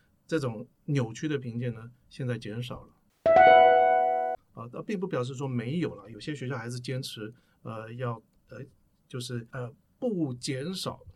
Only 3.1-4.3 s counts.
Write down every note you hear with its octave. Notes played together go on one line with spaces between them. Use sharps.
E5
F#5
B4